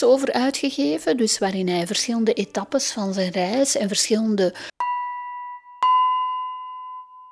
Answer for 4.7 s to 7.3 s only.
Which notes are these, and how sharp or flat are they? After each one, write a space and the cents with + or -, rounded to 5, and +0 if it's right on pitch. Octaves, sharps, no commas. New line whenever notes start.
B5 -10
B5 +40